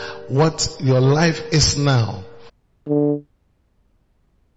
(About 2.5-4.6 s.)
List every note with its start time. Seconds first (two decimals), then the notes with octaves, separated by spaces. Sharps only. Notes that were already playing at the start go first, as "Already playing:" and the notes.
2.88 D3